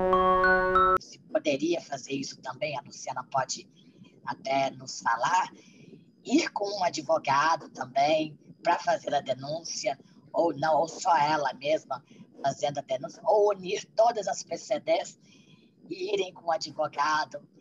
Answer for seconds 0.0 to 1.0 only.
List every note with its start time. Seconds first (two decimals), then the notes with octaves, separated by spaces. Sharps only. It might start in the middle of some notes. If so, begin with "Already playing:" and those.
Already playing: F#3
0.13 C#6
0.44 F#6
0.75 E6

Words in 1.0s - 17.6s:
se poderia fazer isso também, a Luciana pode até nos falar, ir com um advogado também para fazer a denúncia, ou não, ou só ela mesma fazendo a denúncia, ou unir todas as PCDs e irem com um advogado